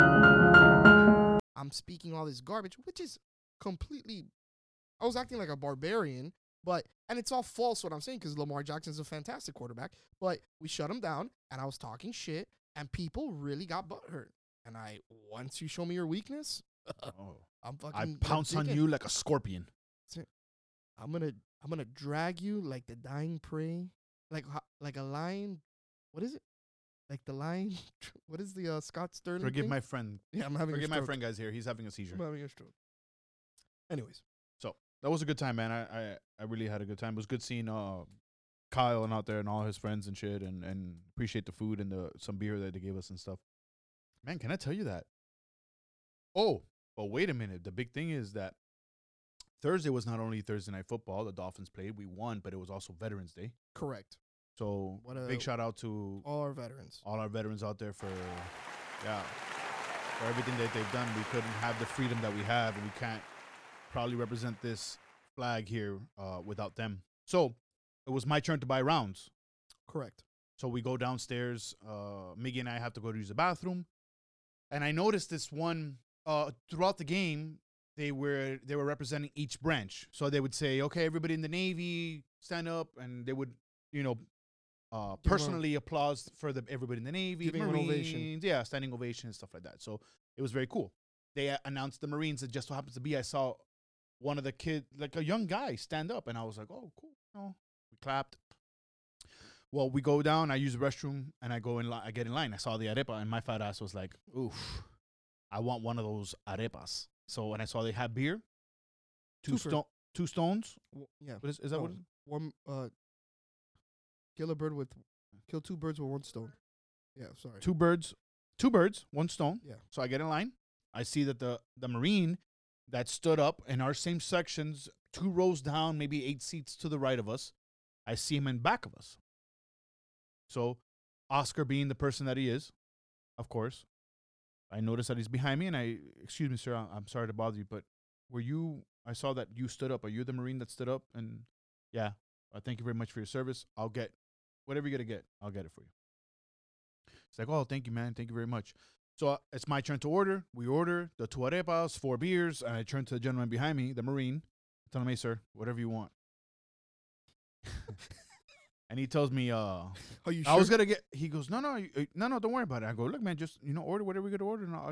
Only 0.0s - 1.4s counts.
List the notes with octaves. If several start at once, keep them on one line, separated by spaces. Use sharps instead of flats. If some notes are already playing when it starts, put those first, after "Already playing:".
Already playing: C#2 C#3 F3 G#3 D#6 F6 F#6
G#3
F6
F3
F6
C#2
G#3 F6
G#3